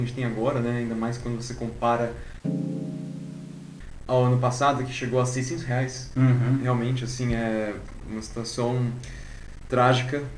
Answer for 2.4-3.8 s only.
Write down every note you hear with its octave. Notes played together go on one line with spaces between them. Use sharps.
D3 F3 G#3 C4 C#4